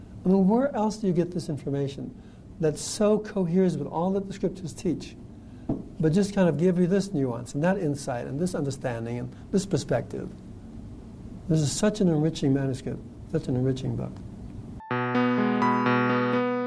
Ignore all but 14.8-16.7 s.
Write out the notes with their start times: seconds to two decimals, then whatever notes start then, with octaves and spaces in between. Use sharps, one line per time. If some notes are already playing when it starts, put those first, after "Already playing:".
Already playing: A5
14.91 B2
15.15 B3
15.38 G#3
15.62 B2 B5
15.86 B2
16.09 B3
16.33 B3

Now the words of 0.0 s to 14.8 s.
I mean, where else do you get this information that so coheres with all that the scriptures teach? But just kind of give you this nuance and that insight and this understanding and this perspective. This is such an enriching manuscript, such an enriching book.